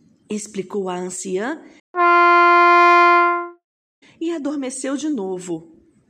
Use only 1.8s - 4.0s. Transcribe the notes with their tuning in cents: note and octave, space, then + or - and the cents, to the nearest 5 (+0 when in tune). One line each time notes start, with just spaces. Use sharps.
F4 -10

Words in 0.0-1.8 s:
explicou a anciã